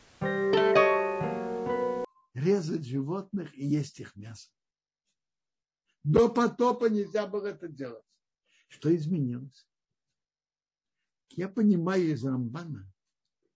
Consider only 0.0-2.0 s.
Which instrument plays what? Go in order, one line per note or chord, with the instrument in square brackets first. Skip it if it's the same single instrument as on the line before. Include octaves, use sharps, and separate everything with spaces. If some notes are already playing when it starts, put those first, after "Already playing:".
[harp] G3 C5 A#6
[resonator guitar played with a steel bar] A3 A4
[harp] F#4 A4 [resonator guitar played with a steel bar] C#5 D#5
[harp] F#3 A#3
B3 B4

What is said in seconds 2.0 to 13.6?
резать животных и есть их мясо. До потопа нельзя было это делать. Что изменилось? Я понимаю из Рамбана,